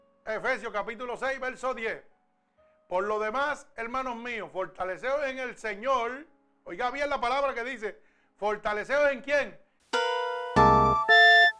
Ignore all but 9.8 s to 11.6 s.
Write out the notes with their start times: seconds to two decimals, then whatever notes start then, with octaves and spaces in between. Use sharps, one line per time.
9.93 A#4 B4 F5
10.56 C2 G#3 A#3 E5 A5 D6
11.09 A4 F5 A6